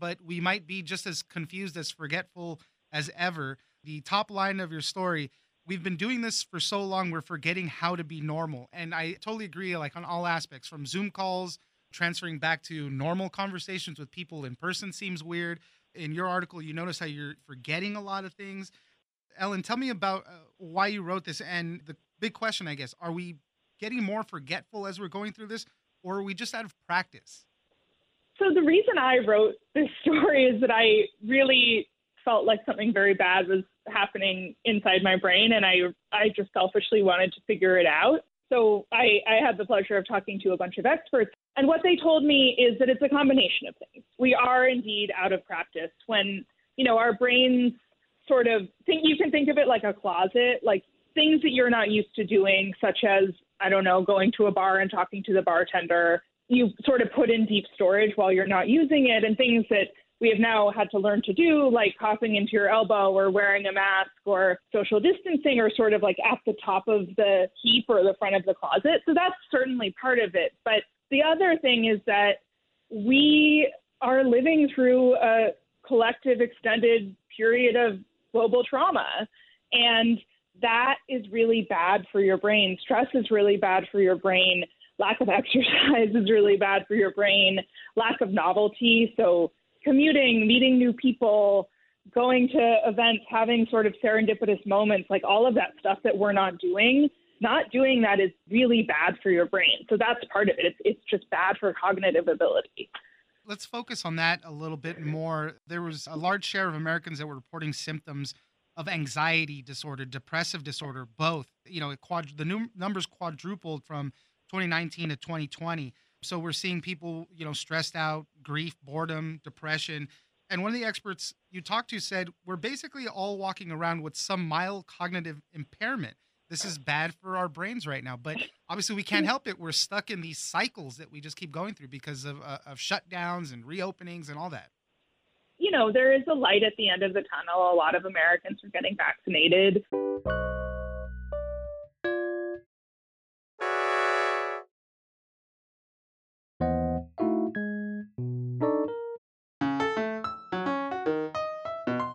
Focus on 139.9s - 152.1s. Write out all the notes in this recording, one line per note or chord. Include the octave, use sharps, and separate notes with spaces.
D4 G4 B4
B1 C5 D#5 C#6 F#6
D5
F4 D5 G#6
F#4 G#4 B4 C#5 D5 E5
D#2 E3 B3 C5 D#5 F#5
A3 D#4 E4 F#4 E5 F5
G#3 G#6
B2
D4 D#4 A4 D5 C#6
A#4
C#3
A4
A3
E6
F#3
C#4
F#4
D#3
D#5
E5
B2
C6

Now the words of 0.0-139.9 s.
but we might be just as confused as forgetful as ever. The top line of your story we've been doing this for so long, we're forgetting how to be normal. And I totally agree, like on all aspects from Zoom calls transferring back to normal conversations with people in person seems weird. In your article, you notice how you're forgetting a lot of things. Ellen, tell me about uh, why you wrote this. And the big question, I guess, are we getting more forgetful as we're going through this, or are we just out of practice? So, the reason I wrote this story is that I really felt like something very bad was happening inside my brain, and I, I just selfishly wanted to figure it out. So I, I had the pleasure of talking to a bunch of experts and what they told me is that it's a combination of things. We are indeed out of practice when, you know, our brains sort of think you can think of it like a closet, like things that you're not used to doing, such as, I don't know, going to a bar and talking to the bartender. You sort of put in deep storage while you're not using it, and things that we have now had to learn to do, like coughing into your elbow or wearing a mask or social distancing, or sort of like at the top of the heap or the front of the closet. So that's certainly part of it. But the other thing is that we are living through a collective extended period of global trauma. And that is really bad for your brain. Stress is really bad for your brain. Lack of exercise is really bad for your brain. Lack of novelty. So, commuting, meeting new people, going to events, having sort of serendipitous moments, like all of that stuff that we're not doing not doing that is really bad for your brain. So that's part of it. It's, it's just bad for cognitive ability. Let's focus on that a little bit more. There was a large share of Americans that were reporting symptoms of anxiety disorder, depressive disorder, both. You know, quad, the num- numbers quadrupled from 2019 to 2020. So we're seeing people, you know, stressed out, grief, boredom, depression. And one of the experts you talked to said we're basically all walking around with some mild cognitive impairment this is bad for our brains right now. But obviously, we can't help it. We're stuck in these cycles that we just keep going through because of, uh, of shutdowns and reopenings and all that. You know, there is a light at the end of the tunnel. A lot of Americans are getting vaccinated.